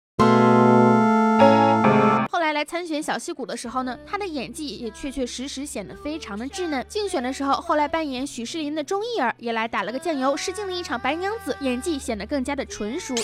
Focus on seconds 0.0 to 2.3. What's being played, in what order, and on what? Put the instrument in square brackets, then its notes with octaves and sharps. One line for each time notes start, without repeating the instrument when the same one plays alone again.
[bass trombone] B2 [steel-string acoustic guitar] A3 G#4 [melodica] A4 F5 [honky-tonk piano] C6
[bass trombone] A2 [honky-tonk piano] C#4 G#5 A#5
[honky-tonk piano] G#1 C3 [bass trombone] G#3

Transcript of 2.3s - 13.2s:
后来来参选小戏骨的时候呢，她的演技也确确实实显得非常的稚嫩。竞选的时候，后来扮演许仕林的钟意儿也来打了个酱油，试镜了一场白娘子，演技显得更加的纯熟。